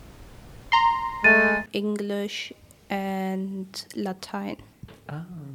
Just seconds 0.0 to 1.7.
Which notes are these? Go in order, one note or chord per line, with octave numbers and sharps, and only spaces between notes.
A#5 C6
G#3 A3 A6 D#7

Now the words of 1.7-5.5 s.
English, and Latin. Ah,